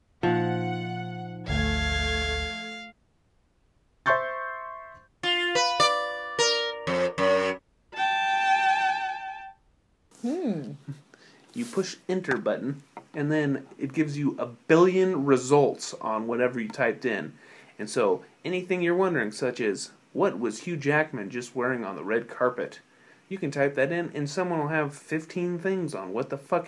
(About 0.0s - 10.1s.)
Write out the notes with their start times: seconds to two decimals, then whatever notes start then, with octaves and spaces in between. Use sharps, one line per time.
0.23 A#2 F3 D#4 F#5
1.48 G#1 D2 A3 F5 G#6
4.06 C5 E5 C6 C#6 G6 A6
5.23 F4
5.55 B4
5.80 D5
6.39 A#4
6.87 F2
7.18 F#2
7.94 G5 A5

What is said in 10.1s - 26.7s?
Hmm. You push enter button, and then it gives you a billion results on whatever you typed in. And so anything you're wondering, such as what was Hugh Jackman just wearing on the red carpet, you can type that in, and someone will have 15 things on what the fuck